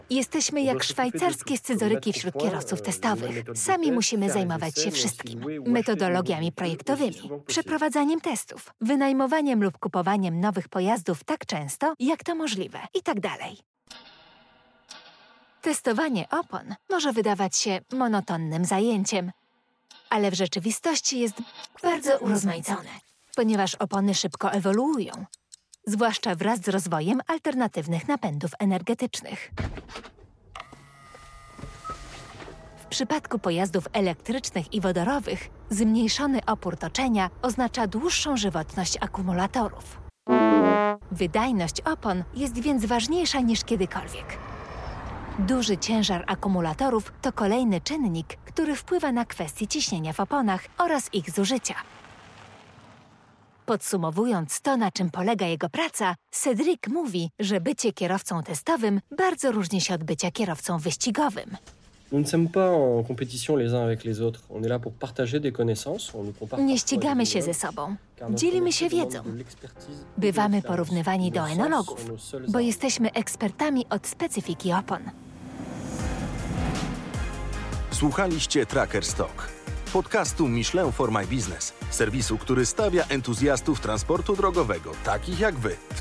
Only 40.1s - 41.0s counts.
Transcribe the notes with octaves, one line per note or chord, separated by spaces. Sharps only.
B2 A3
A2
G#2
F#2 G#3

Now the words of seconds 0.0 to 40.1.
Jesteśmy jak szwajcarskie scyzoryki wśród kierowców testowych. Sami musimy zajmować się wszystkim. Metodologiami projektowymi, przeprowadzaniem testów, wynajmowaniem lub kupowaniem nowych pojazdów tak często, jak to możliwe i tak. Testowanie opon może wydawać się monotonnym zajęciem, ale w rzeczywistości jest bardzo urozmaicone, ponieważ opony szybko ewoluują, zwłaszcza wraz z rozwojem alternatywnych napędów energetycznych. W przypadku pojazdów elektrycznych i wodorowych zmniejszony opór toczenia oznacza dłuższą żywotność akumulatorów.